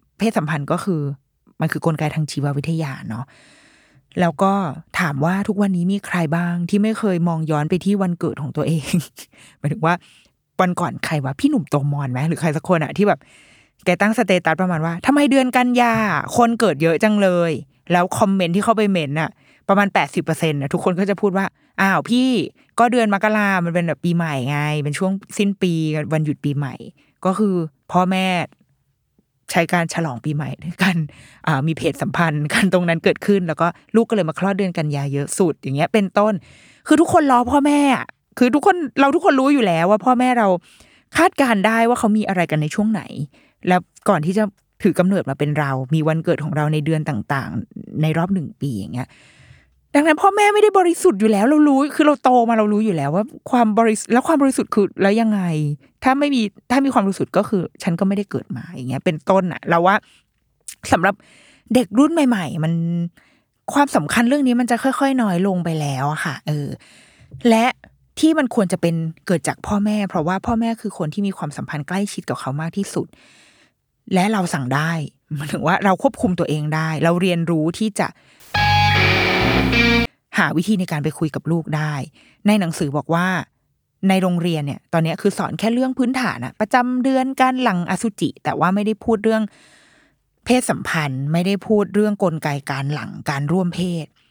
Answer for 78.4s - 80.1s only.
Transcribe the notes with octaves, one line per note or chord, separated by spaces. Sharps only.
G1 G#3 G#5
A2 F#3
A#1 C4
A#3